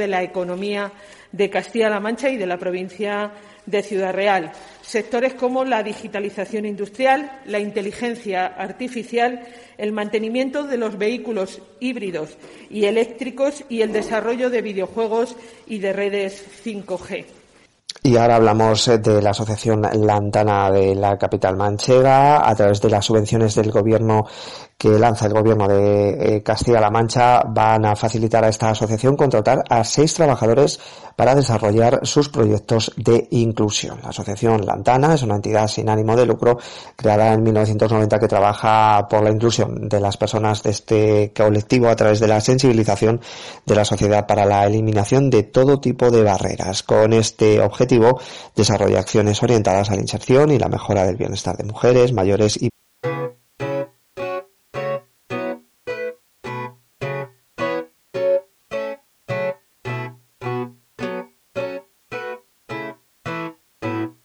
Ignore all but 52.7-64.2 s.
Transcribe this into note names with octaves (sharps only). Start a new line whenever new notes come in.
C#3 E3 B3
C#3 F#3 C#4 E4
F#3 C#4 F#4
C#3 A3 F#4 C#5
F#3 B3 E4 C#5
A3 E4 B4
B2 A3 F#4 B4
C#3 F#3 A3
E3 B3 E4 C#5
F#3 C#4 A4 C#5
A3 C#4 A4
C#3 F#3 A3
B2 A3 E4
B2 B3 F#4
F#3 B3 A4
F#3 C#4 A4 C#5
A3 F#4 B4
C#3 A3 E4
E3 A3 E4
A2 F#3 B3 E4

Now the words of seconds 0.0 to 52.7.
de la economía de Castilla-La Mancha y de la provincia de Ciudad Real. Sectores como la digitalización industrial, la inteligencia artificial, el mantenimiento de los vehículos híbridos y eléctricos y el desarrollo de videojuegos y de redes 5G. Y ahora hablamos eh, de la Asociación Lantana de la capital manchega. A través de las subvenciones del gobierno que lanza el gobierno de eh, Castilla-La Mancha van a facilitar a esta asociación contratar a seis trabajadores para desarrollar sus proyectos de inclusión. La asociación Lantana es una entidad sin ánimo de lucro creada en 1990 que trabaja por la inclusión de las personas de este colectivo a través de la sensibilización de la sociedad para la eliminación de todo tipo de barreras. Con este objetivo desarrolla acciones orientadas a la inserción y la mejora del bienestar de mujeres, mayores y